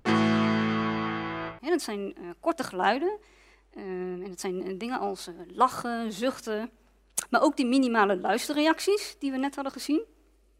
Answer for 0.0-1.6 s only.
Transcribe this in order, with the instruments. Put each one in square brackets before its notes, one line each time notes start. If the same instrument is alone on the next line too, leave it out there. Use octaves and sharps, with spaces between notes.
[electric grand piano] A2 E3 A3 F#4 A4